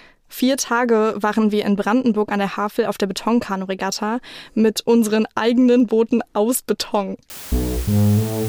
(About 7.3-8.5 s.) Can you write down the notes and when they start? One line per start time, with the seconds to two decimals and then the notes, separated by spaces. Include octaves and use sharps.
7.52 B1
7.87 G#2
8.17 A2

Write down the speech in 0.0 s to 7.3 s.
Vier Tage waren wir in Brandenburg an der Havel auf der Betonkanu-Regatta mit unseren eigenen Booten aus Beton.